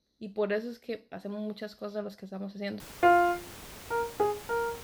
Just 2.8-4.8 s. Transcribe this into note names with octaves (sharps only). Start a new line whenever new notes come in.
F4
A#4
G#4
A#4